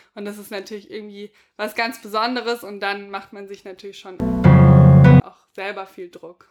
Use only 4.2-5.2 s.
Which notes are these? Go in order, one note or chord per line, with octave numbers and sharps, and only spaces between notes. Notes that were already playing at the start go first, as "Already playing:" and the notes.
Already playing: B1 B2 A3 B3
F2 C#3 F#3
B3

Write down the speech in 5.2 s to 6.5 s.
auch selber viel Druck.